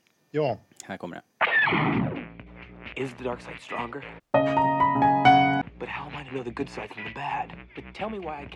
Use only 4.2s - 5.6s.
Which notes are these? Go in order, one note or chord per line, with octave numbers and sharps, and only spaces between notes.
C#3 D#5
A#5
C#3
B5
C#3
G#5
C#3 F#5